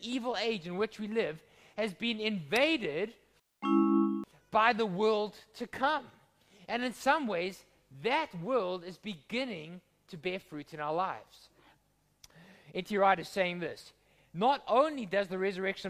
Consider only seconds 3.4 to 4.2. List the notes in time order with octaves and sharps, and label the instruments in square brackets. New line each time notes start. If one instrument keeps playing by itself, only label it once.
[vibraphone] G#3 C#4 E4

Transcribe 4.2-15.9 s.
by the world to come. And in some ways, that world is beginning to bear fruit in our lives. N.T. Wright is saying this Not only does the resurrection